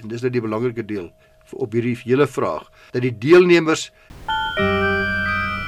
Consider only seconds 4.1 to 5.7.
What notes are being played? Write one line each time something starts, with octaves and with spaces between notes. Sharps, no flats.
A5 F6 F#6 G7
F#2 G3 G4 D#5 D6 E6 A#6 D7
G6
D#6 B6 D7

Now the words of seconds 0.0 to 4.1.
En dis nou die belangrike deel op hierdie hele vraag dat die deelnemers